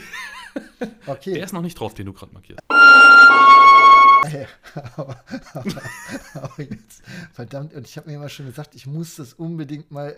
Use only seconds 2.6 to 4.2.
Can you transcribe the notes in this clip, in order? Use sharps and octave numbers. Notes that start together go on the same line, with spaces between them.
F6
C#6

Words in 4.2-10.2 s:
Ah, ja. aber, aber, aber, jetzt, verdammt, und ich habe mir immer schon gesagt, ich muss das unbedingt mal